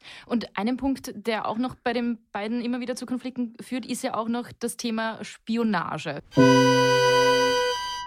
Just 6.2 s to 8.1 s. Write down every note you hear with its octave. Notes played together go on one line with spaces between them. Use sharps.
C3 B4 B5 G6